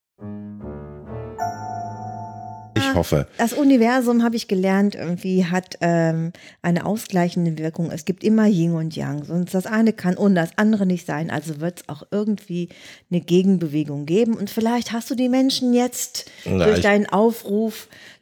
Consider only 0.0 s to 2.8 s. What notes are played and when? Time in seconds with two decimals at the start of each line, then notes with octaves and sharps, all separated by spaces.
0.20 G#2
0.59 D2
1.04 D#2 A#2 A3
1.38 A1 G#2 F5 F#5 A5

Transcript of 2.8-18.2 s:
Ich hoffe. Das Universum, habe ich gelernt, irgendwie hat ähm, eine ausgleichende Wirkung. Es gibt immer Yin und Yang. Sonst das eine kann und das andere nicht sein. Also wird es auch irgendwie eine Gegenbewegung geben. Und vielleicht hast du die Menschen jetzt Na, durch deinen Aufruf